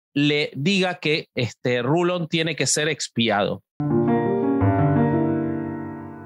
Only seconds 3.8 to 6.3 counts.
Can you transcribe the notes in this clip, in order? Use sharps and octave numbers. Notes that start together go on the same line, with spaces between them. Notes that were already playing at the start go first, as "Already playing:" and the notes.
Already playing: D3
A#2
A#3
G3
C#4
G2
D3
A#3
E4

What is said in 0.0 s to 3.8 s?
le diga que este Rulon tiene que ser expiado